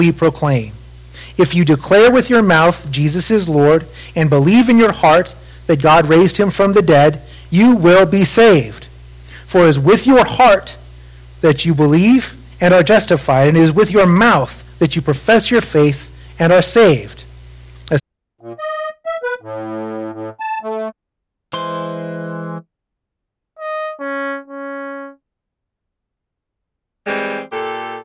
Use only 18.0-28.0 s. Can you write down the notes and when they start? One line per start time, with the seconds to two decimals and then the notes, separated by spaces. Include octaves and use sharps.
18.41 A#2
18.59 D#5
19.06 E5
19.23 B4
19.42 A2
20.13 A2
20.40 A5
20.63 A3
21.53 E3 G#3 C5 C6
23.59 D#5
24.00 C#4
24.48 C#4
27.07 E3 G3 G#3 C4
27.52 A#2 G4 A4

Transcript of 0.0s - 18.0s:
we proclaim. If you declare with your mouth Jesus is Lord and believe in your heart that God raised him from the dead, you will be saved. For is with your heart that you believe and are justified, and it is with your mouth that you profess your faith and are saved. As